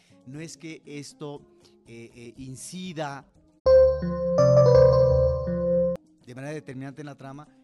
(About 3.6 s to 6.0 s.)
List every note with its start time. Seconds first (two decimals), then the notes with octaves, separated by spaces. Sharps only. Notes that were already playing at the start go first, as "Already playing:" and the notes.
3.66 D2 C5
4.02 F3
4.38 C3 D5
4.57 D5
4.66 B4
4.74 D2 C5
4.93 C5
5.11 D2
5.47 F3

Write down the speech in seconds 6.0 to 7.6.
de manera determinante en la trama,